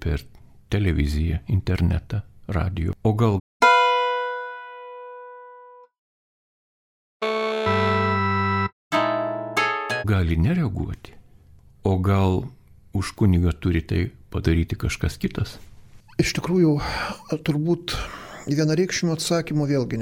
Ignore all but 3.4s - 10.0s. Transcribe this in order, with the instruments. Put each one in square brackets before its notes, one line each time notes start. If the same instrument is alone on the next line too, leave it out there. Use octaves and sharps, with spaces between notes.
[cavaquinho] B4 F5
[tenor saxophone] A3 [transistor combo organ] C#6
[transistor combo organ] G2 B5 E6
[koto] A#2 G#3 D#4 E4 A4
G#4 A4 C#5 D#5
B2 G#5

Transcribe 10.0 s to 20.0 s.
gali nereaguoti? O gal už kunigą turi tai padaryti kažkas kitas? Iš tikrųjų, turbūt vienareikšmio atsakymo vėlgi